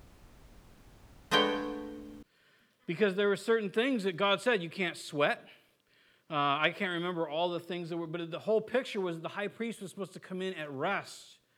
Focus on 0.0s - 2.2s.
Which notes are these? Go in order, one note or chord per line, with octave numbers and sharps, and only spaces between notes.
G#3 A3 B3 D4 C#5 G5